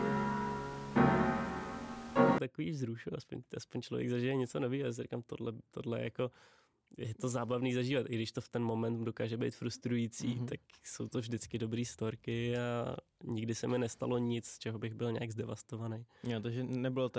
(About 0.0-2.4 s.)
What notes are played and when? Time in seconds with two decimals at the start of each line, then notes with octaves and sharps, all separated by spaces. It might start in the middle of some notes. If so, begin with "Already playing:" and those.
Already playing: C#2 C#3 F#3 A#3
0.96 D#2 D#3 F#3 A3
2.16 C3 D#3 F#3 A#3 C#5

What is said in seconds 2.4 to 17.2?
takový vzruš, aspoň, aspoň člověk zažije něco nového a říkám, tohle, tohle jako je to zábavný zažívat, i když to v ten moment dokáže být frustrující, mm-hmm. tak jsou to vždycky dobrý storky a nikdy se mi nestalo nic, z čeho bych byl nějak zdevastovaný. Jo, takže nebylo to